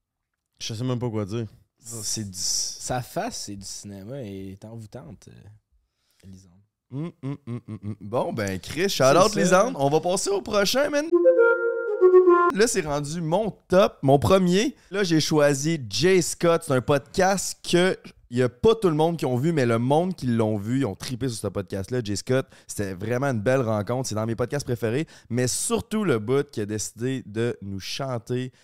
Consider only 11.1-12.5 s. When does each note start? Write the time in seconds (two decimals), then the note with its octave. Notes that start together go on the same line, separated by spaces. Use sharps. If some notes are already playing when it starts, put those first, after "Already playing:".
11.12 F4
11.24 C5
11.37 A#4
11.88 G#4
12.00 F#4
12.12 F#4
12.25 F4